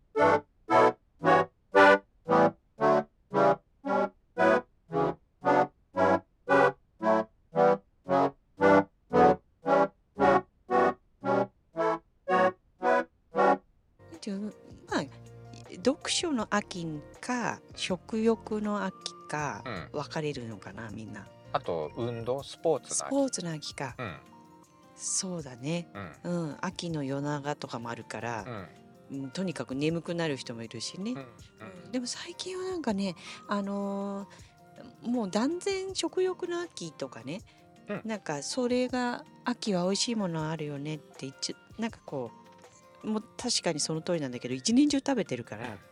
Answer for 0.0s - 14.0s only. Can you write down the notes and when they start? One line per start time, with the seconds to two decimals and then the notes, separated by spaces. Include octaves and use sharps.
0.16 G2 E3 A3 D4 A4
0.70 B2 F#3 B3 E4 A4
1.22 G2 E3 B3 F#4 C#5
1.74 G3 D4 G4 B4 D5
2.28 A2 E3 G3 B3
2.80 D3 F#3 A3
3.33 C#3 E3 G3
3.86 B2 G3 C#4
4.38 A2 F#3 B3 E4 B4
4.91 D2 C#3 E3
5.44 C#3 F#3 B3 D4
5.96 G2 F#3 C#4 E4
6.49 C#3 F#3 C#4 G4 B4
7.02 A2 F#3 A3 E4
7.55 E3 G3 B3
8.07 F#2 C#3 F#3
8.60 G2 E3 G3 D4
9.12 E2 D3 F#3 B3
9.65 E3 G3 C#4
10.18 E2 C#3 G3 C#4 F#4
10.70 F#2 E3 G3 B3 F#4
11.23 B2 G3 C#4
11.76 E3 A3 E4 A4
12.29 A2 F#3 B3 F#4 C#5
12.81 F#3 B3 E4 B4
13.34 E3 G3 C#4 F#4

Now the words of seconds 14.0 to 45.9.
ていうの？まあ読書の秋か食欲の秋かうん。分かれるのかなみんな。あと運動スポーツの秋。スポーツの秋か。うん。そうだね。うん。うん。秋の夜長とかもあるからとにかく眠くなる人もいるしね、うんうん。でも最近はなんかねあのーもう断然食欲の秋とかね、うん。なんかそれが秋は美味しいものあるよねって一なんかこうもう確かにその通りなんだけど一年中食べてるから。